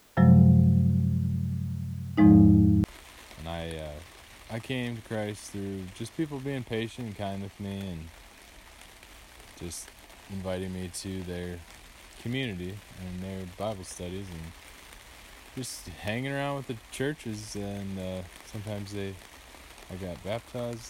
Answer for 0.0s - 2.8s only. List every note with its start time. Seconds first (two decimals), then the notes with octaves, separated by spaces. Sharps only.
0.17 F#2 C3 F3 F#3 G#3
2.17 E2 G#2 F3 G#3 D#4